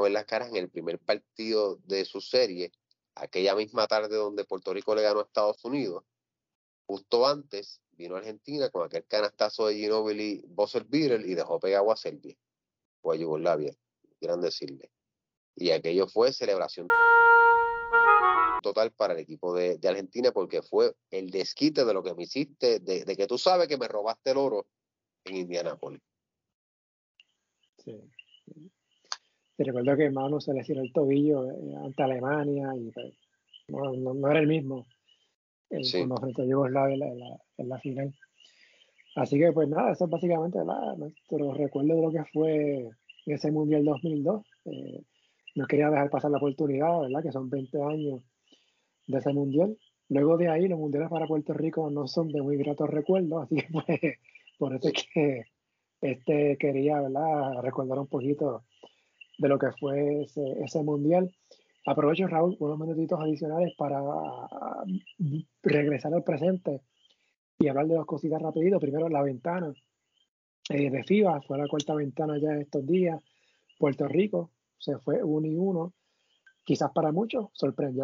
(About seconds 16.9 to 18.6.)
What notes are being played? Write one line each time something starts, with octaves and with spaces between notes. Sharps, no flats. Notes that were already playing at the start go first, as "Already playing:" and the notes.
Already playing: A#4
A#4
G#4
F#4
E4